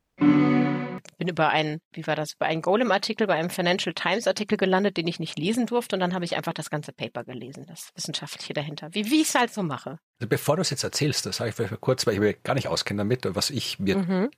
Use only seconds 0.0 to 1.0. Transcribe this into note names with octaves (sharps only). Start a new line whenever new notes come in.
D3 F#3 B3